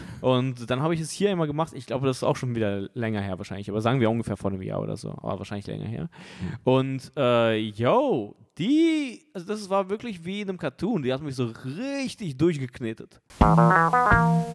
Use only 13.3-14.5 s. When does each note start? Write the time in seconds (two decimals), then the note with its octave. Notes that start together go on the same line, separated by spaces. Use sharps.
13.41 G#2 E3
13.58 A#2
13.70 F#3
13.76 E3
13.93 B3
14.06 G#3
14.10 E3 A#3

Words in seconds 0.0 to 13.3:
Und dann habe ich es hier immer gemacht. Ich glaube, das ist auch schon wieder länger her wahrscheinlich. Aber sagen wir ungefähr vor einem Jahr oder so. Aber wahrscheinlich länger her. Und äh, yo, die, also das war wirklich wie in einem Cartoon. Die hat mich so richtig durchgeknetet.